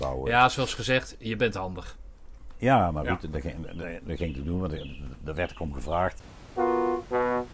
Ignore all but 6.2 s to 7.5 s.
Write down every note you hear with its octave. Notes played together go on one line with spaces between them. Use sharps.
B3 F4 F#4 A#4
B2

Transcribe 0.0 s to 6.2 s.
bouwen. Ja, zoals gezegd, je bent handig. Ja, maar Ja. goed, dat ging, dat, dat ging ik doen. Want er- daar werd ik om gevraagd.